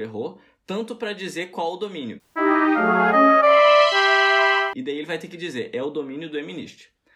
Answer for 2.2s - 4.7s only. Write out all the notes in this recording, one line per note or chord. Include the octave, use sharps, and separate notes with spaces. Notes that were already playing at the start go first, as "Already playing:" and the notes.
D#4 E4 G4 D#5
F#3 A3 G#4 F5
C#4 D#5
D5 E5 B5 C6
G4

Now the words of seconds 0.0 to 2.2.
errou, tanto para dizer qual o domínio.